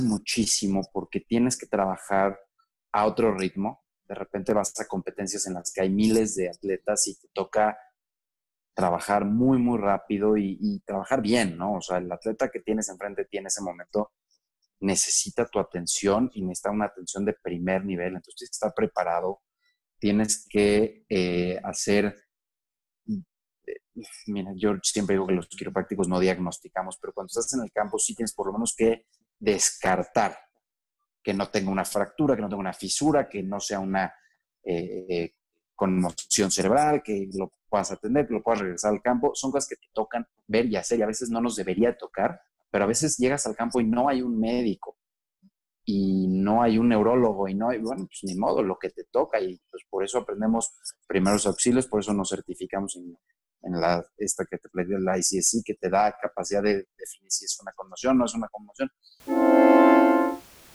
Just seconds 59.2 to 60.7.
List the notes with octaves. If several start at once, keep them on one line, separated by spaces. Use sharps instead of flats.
C4 C#4 E4 F4 A4 C5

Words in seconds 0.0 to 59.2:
muchísimo porque tienes que trabajar a otro ritmo. De repente vas a competencias en las que hay miles de atletas y te toca trabajar muy, muy rápido y, trabajar bien, ¿no? O sea, el atleta que tienes enfrente tiene ese momento necesita tu atención y necesita una atención de primer nivel. Entonces tienes que estar preparado, tienes que eh, hacer... Eh, mira, yo siempre digo que los quiroprácticos no diagnosticamos, pero cuando estás en el campo sí tienes por lo menos que descartar que no tenga una fractura, que no tenga una fisura, que no sea una eh, eh, conmoción cerebral, que lo puedas atender, que lo puedas regresar al campo. Son cosas que te tocan ver y hacer y a veces no nos debería tocar, pero a veces llegas al campo y no hay un médico y no hay un neurólogo y no hay, bueno, pues ni modo, lo que te toca y pues por eso aprendemos primeros auxilios, por eso nos certificamos en, la, esta que te la ICSI, que te da capacidad de definir si es una conmoción o no es una conmoción